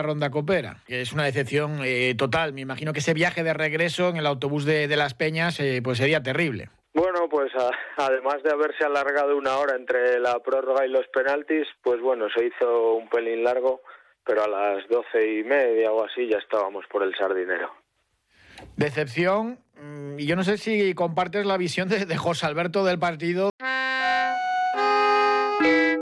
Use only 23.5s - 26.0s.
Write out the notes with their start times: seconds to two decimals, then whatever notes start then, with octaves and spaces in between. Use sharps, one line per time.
23.62 C4
24.01 F#5
24.76 C4 G#4
25.60 D#4 E4 B4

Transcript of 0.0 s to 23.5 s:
ronda copera, es una decepción eh, total. Me imagino que ese viaje de regreso en el autobús de, de Las Peñas eh, pues sería terrible. Bueno, pues a, además de haberse alargado una hora entre la prórroga y los penaltis, pues bueno, se hizo un pelín largo, pero a las doce y media o así ya estábamos por el sardinero. Decepción, mm, y yo no sé si compartes la visión de, José Alberto del partido,